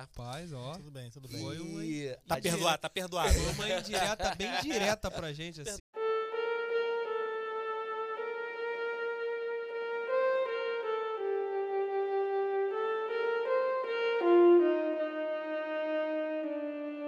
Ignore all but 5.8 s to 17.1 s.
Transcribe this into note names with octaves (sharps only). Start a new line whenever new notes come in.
A4
A#4
A#4
A4
A#4
A#4
C5
A#4
A4
G4
A4
A#4
C5
A#4
F4
D#4
D#4
D4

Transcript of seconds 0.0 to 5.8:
Rapaz, ó. Tudo bem, tudo bem. Foi um E, Tá perdoado, tá perdoado. Foi uma indireta bem direta pra gente, assim.